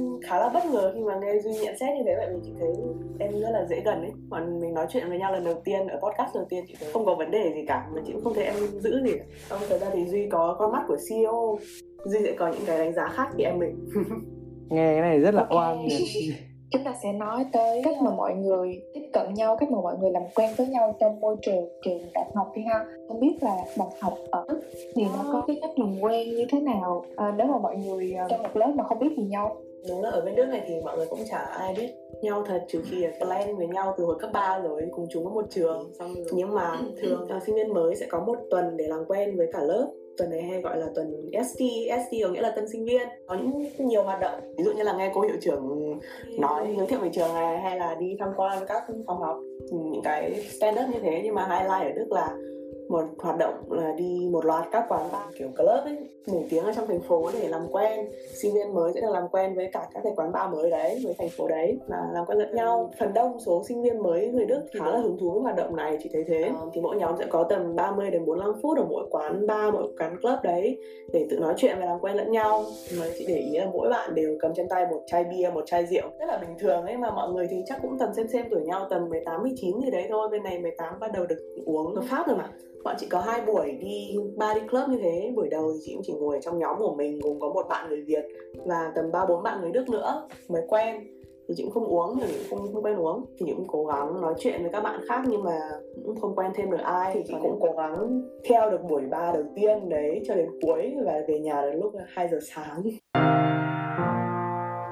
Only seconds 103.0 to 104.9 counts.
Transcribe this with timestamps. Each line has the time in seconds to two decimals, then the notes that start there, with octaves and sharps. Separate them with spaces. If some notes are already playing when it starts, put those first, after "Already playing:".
103.15 C3 D#3 F5
103.98 A#2 F3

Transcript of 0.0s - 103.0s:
khá là bất ngờ khi mà nghe duy nhận xét như thế vậy vì chị thấy em rất là dễ gần ấy. Còn mình nói chuyện với nhau lần đầu tiên ở podcast đầu tiên chị thấy không có vấn đề gì cả mà chị cũng không thấy em giữ gì trong thời gian thì duy có con mắt của CEO duy sẽ có những cái đánh giá khác thì em mình. Nghe cái này rất là okay. oan chúng ta sẽ nói tới cách mà mọi người tiếp cận nhau cách mà mọi người làm quen với nhau trong môi trường trường đại học đi ha. Không biết là đại học ở Đức thì nó có cái cách làm quen như thế nào? À, nếu mà mọi người à, trong một lớp mà không biết gì nhau. Đúng là ở bên Đức này thì mọi người cũng chả ai biết nhau thật trừ khi là plan với nhau từ hồi cấp 3 rồi cùng chúng ở một trường. Xong rồi. nhưng mà thường sinh viên mới sẽ có một tuần để làm quen với cả lớp tuần này hay gọi là tuần ST ST có nghĩa là tân sinh viên. Có những nhiều hoạt động. Ví dụ như là nghe cô hiệu trưởng nói, giới thiệu về trường này, hay là đi tham quan các phòng học, những cái standard như thế. Nhưng mà highlight ở Đức là một hoạt động là đi một loạt các quán bar kiểu club ấy nổi tiếng ở trong thành phố để làm quen sinh viên mới sẽ được làm quen với cả các cái quán bar mới đấy với thành phố đấy và làm quen lẫn nhau. Phần đông số sinh viên mới người Đức khá là hứng thú với hoạt động này chị thấy thế. Ờ, thì mỗi nhóm sẽ có tầm 30 đến 45 phút ở mỗi quán bar mỗi quán club đấy để tự nói chuyện và làm quen lẫn nhau. Mà chị để ý là mỗi bạn đều cầm trên tay một chai bia một chai rượu rất là bình thường ấy mà mọi người thì chắc cũng tầm xem xem tuổi nhau tầm 18 19 gì đấy thôi. Bên này 18 bắt đầu được uống hợp pháp rồi mà bọn chị có hai buổi đi ba đi club như thế. Buổi đầu thì chị cũng chỉ ngồi trong nhóm của mình gồm có một bạn người việt và tầm ba bốn bạn người đức nữa mới quen. Thì chị cũng không uống thì cũng không, không quen uống. Thì chị cũng cố gắng nói chuyện với các bạn khác nhưng mà cũng không quen thêm được ai. Thì chị cũng cố gắng theo được buổi ba đầu tiên đấy cho đến cuối và về nhà đến lúc 2 giờ sáng.